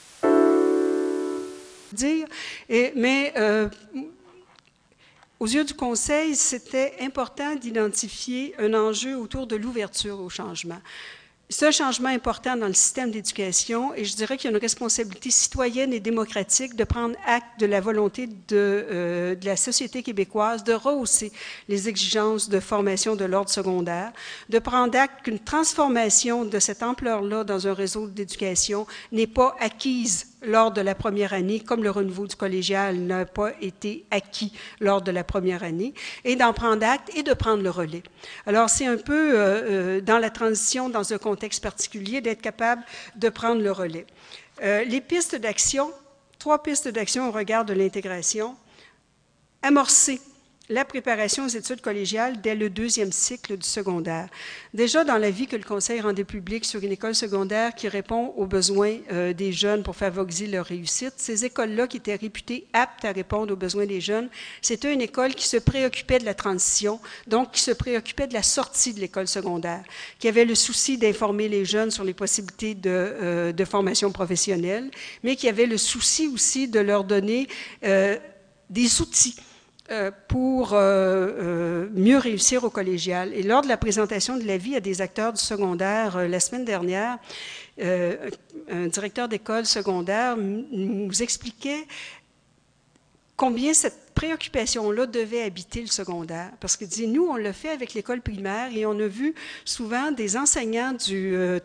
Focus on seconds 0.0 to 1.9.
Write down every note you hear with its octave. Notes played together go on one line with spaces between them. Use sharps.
D4 E4 F#4 A4 C5 E5